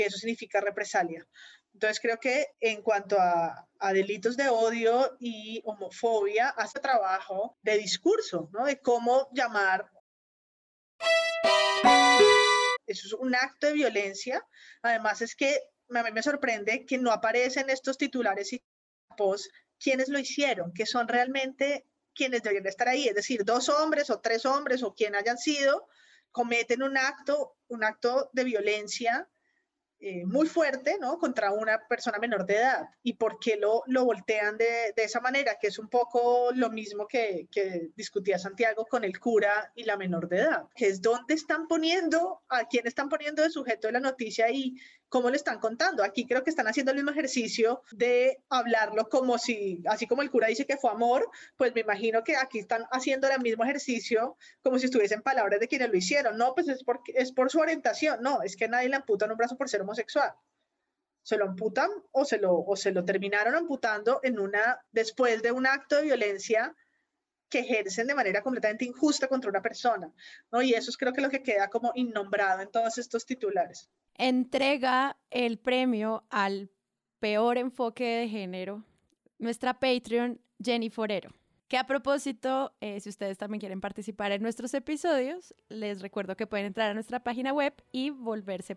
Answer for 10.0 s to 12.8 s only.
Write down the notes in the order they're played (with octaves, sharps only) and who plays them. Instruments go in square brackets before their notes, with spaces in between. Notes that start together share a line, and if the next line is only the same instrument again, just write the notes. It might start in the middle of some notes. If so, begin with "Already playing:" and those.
[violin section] E5
[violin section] G4 D#5 B5 [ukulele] E5
[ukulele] C#4 F#5 B5 [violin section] B4 D6 B6
[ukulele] G#4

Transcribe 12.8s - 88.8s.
eso es un acto de violencia. Además es que a mí me sorprende que no aparecen estos titulares y post quienes lo hicieron, que son realmente quienes deberían estar ahí, es decir, dos hombres o tres hombres o quien hayan sido, cometen un acto, un acto de violencia eh, muy fuerte, ¿no? Contra una persona menor de edad. ¿Y por qué lo, lo voltean de, de, esa manera? Que es un poco lo mismo que, que, discutía Santiago con el cura y la menor de edad, que es dónde están poniendo, a quién están poniendo de sujeto de la noticia y cómo le están contando. Aquí creo que están haciendo el mismo ejercicio de hablarlo como si, así como el cura dice que fue amor, pues me imagino que aquí están haciendo el mismo ejercicio como si estuviesen palabras de quienes lo hicieron. No, pues es, porque, es por su orientación. No, es que nadie le amputa un brazo por ser homosexual. Se lo amputan o se lo, o se lo terminaron amputando en una, después de un acto de violencia que ejercen de manera completamente injusta contra una persona, ¿no? Y eso es creo que lo que queda como innombrado en todos estos titulares. Entrega el premio al peor enfoque de género nuestra Patreon Jenny Forero. Que a propósito, eh, si ustedes también quieren participar en nuestros episodios, les recuerdo que pueden entrar a nuestra página web y volverse